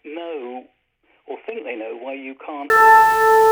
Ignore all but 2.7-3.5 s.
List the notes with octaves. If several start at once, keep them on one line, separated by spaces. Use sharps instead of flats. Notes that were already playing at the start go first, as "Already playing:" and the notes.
Already playing: A4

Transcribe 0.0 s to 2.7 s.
know or think they know why you can't